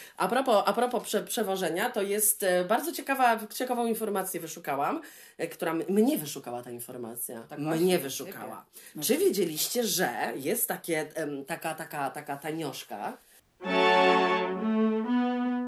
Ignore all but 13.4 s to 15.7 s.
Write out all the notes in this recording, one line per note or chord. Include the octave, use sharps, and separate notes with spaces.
F#3 A3 C#4 F#4 C#5 A5
A3
B3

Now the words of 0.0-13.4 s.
a propos, a propos prze, przewożenia, to jest e, bardzo ciekawa, ciekawą informację wyszukałam, e, która mnie wyszukała ta informacja. Tak właśnie, mnie wyszukała. ciebie. Czy wiedzieliście, że jest takie, taka, taka, taka tanioszka,